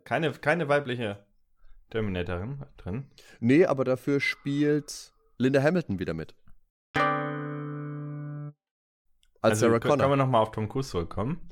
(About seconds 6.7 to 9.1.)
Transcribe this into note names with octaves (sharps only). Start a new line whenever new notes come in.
D3 B3 C4 D5 G5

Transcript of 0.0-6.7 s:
Keine, keine weibliche Terminatorin drin? Nee, aber dafür spielt Linda Hamilton wieder mit.